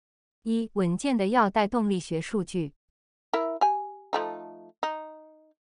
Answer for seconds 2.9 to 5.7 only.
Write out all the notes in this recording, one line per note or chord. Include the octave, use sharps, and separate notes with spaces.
E4 A#4 E5
G4 G#5
F3 A3 D#4
D#4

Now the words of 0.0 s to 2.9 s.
一、稳健的药代动力学数据；